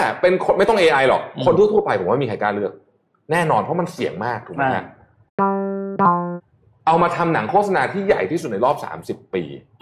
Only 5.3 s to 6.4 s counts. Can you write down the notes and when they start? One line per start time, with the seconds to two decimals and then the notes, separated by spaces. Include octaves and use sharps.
5.39 G3
5.99 G3
6.05 F3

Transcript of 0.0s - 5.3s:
เป็นคนไม่ต้อง AI หรอกอืมคนทั่วๆไปผมว่ามีใครกล้าเลือก แน่นอนเพราะมันเสี่ยงมากถูกไหมอ่าฮะ